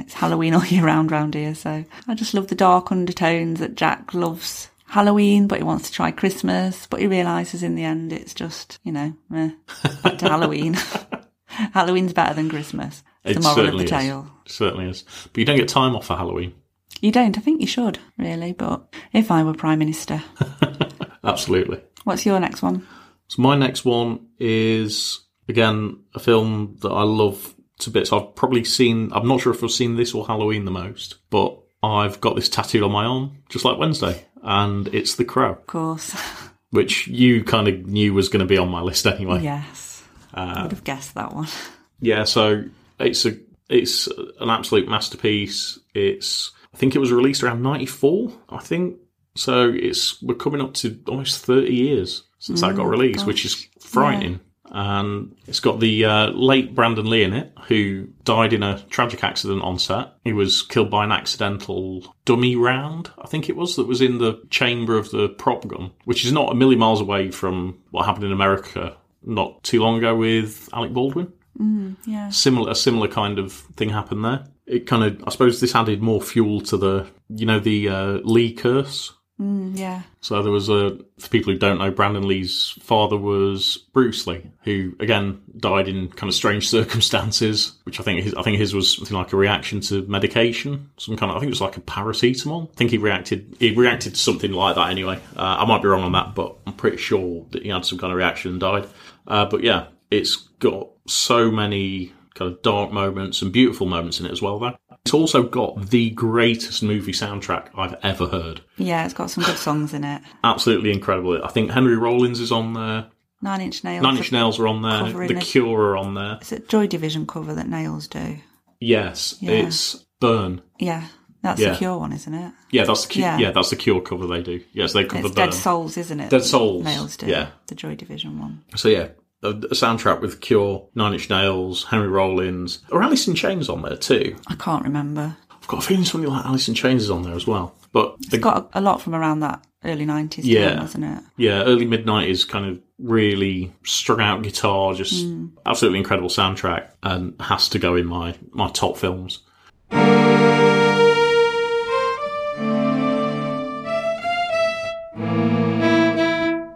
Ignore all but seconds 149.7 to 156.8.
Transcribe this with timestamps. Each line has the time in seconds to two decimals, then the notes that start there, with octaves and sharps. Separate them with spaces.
149.93 D3 G3 A#3 A#4
151.90 C5
152.23 D5
152.56 D3 A3 C4
153.86 E5
154.18 F5
154.51 E5
155.17 A2 E3 A#3
155.82 E4
156.15 E4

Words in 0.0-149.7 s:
It's Halloween all year round round here, so I just love the dark undertones that Jack loves Halloween, but he wants to try Christmas, but he realises in the end it's just, you know, eh, back to Halloween. Halloween's better than Christmas. It's it the moral of the is tale. It certainly is but you don't get time off for halloween You don't, I think you should, really, but if I were Prime Minister. absolutely What's your next one? So my next one is again a film that i love to bits i've probably seen i'm not sure if i've seen this or halloween the most but i've got this tattooed on my arm just like wednesday and it's the crow Of course. which you kind of knew was going to be on my list anyway. yes. Uh, I would have guessed that one. Yeah, so it's a it's an absolute masterpiece. It's I think it was released around '94, I think. So it's we're coming up to almost 30 years since that got released, which is frightening. And it's got the uh, late Brandon Lee in it, who died in a tragic accident on set. He was killed by an accidental dummy round, I think it was, that was in the chamber of the prop gun, which is not a million miles away from what happened in America not too long ago with Alec Baldwin Yeah. similar a similar kind of thing happened there. It kind of, I suppose, this added more fuel to the, you know, the uh, Lee curse. Mm, yeah. So there was a, for people who don't know, Brandon Lee's father was Bruce Lee, who again died in kind of strange circumstances. Which I think his, I think his was something like a reaction to medication, some kind of, I think it was like a paracetamol. I think he reacted, he reacted to something like that anyway. Uh, I might be wrong on that, but I'm pretty sure that he had some kind of reaction and died. Uh, but yeah, it's got so many kind of dark moments and beautiful moments in it as well. Though it's also got the greatest movie soundtrack I've ever heard Yeah, it's got some good songs in it. absolutely incredible. I think Henry Rollins is on there. Nine Inch Nails. Nine Inch Nails are on there. The. Cure are on there. Is it Joy Division cover that Nails do? Yes, Yeah. it's Burn. Yeah, that's Yeah. the Cure one, isn't it? Yeah, that's the Cure. Yeah. Yeah. that's the Cure cover they do. Yes, they cover It's Burn. Dead Souls, isn't it? Dead Souls, Nails do. yeah. the Joy Division one. So yeah, a, a soundtrack with Cure, Nine Inch Nails, Henry Rollins, or Alice in Chains on there too. I can't remember. I've got a feeling something like Alice in Chains is on there as well. But the, got a, a lot from around that early nineties Yeah. time, hasn't it? yeah, early mid nineties kind of really strung out guitar, just Hmm. absolutely incredible soundtrack, and has to go in my my top films.